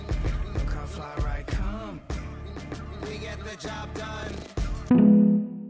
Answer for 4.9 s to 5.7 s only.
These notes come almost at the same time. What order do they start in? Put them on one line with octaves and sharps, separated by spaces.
B3 F3 G#3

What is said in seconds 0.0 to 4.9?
Look how far I come. We get the job done.